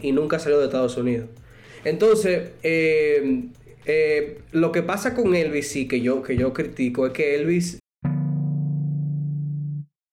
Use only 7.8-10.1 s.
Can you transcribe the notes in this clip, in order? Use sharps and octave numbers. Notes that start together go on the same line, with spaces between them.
D3 F3 B3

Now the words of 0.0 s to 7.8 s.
y nunca salió de Estados Unidos. Entonces, eh, eh, lo que pasa con Elvis, sí, que yo, que yo critico, es que Elvis,